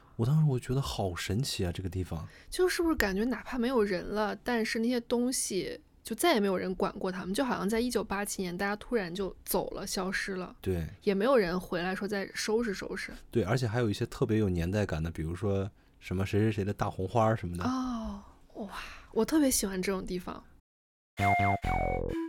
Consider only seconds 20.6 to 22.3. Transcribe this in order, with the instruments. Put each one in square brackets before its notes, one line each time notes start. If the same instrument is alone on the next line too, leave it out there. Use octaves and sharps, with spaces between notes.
[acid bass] G2 [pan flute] F5
[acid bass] G2
[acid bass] F1 [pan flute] F#5
[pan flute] E4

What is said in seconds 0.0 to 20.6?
我当时我觉得好神奇啊，这个地方。就是不是感觉哪怕没有人了，但是那些东西就再也没有人管过他们，就好像在一九八七年，大家突然就走了，消失了，对也没有人回来说再收拾收拾。对，而且还有一些特别有年代感的，比如说什么谁谁谁的大红花什么的。哦，哇，我特别喜欢这种地方。